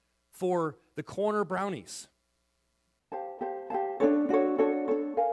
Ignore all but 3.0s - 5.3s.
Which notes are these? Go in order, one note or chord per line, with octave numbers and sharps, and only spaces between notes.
G4 C5 F5 A5
G4 C5 F5 A5
G4 C5 F5 A5
D4 F#4 A4 C#5
D4 F#4 A4 C#5
D4 F#4 A4 C#5
D4 F#4 A4 C#5
A#4 F5 G#5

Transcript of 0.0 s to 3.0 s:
for the corner brownies.